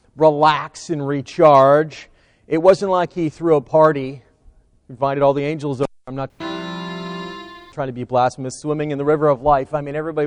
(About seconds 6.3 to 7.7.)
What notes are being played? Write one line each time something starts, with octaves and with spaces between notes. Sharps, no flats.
C3 F3 G3 E4 F4 F#6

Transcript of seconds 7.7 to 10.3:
trying to be blasphemous, swimming in the river of life. I mean, everybody